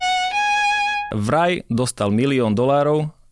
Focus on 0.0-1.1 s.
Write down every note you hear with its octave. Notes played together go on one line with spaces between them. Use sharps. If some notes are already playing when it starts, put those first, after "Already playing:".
Already playing: F#5
G#5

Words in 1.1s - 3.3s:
Vraj dostal milión dolárov,